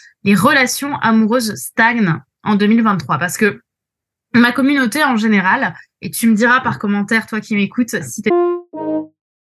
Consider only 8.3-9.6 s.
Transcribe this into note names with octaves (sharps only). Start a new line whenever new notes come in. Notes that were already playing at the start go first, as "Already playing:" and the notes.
Already playing: F4
G#2 D#3 G#3 D#4